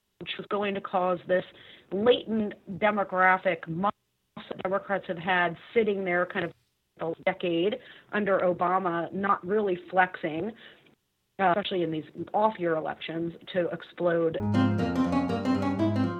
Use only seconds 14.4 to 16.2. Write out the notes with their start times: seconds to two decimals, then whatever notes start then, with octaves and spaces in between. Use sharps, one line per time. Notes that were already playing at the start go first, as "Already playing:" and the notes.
Already playing: G#2
14.54 F3 C4
14.78 F2 A#3
14.96 C4
15.04 F2
15.12 C#4
15.29 G2 A#3
15.45 C4
15.55 G2
15.62 C#4
15.79 G#2 E4
15.96 C4
16.04 F3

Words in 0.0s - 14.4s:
which was going to cause this latent demographic muscle that Democrats have had sitting there kind of a decade under Obama, not really flexing, uh, especially in these off-year elections, to explode.